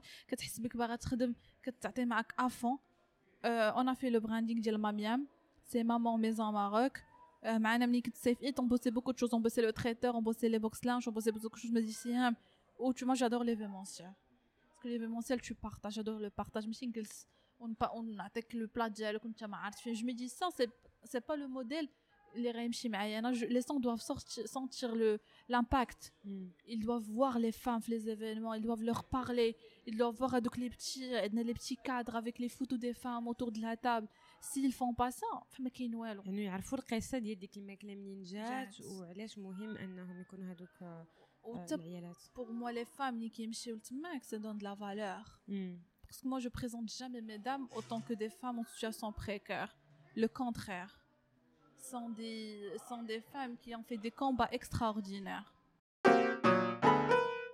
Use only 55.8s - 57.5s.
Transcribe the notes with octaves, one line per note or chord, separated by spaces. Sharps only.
A#3 C4 F#4 G4
A#2 F#3 C#5 D#6
D2 B3 G#4 A4 B5
A#4 B4